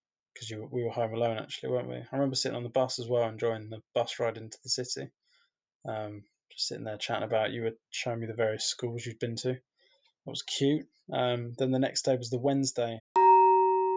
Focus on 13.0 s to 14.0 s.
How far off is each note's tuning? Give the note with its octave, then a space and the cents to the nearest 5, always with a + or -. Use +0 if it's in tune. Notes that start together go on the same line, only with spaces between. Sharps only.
F#4 +45 A#5 +0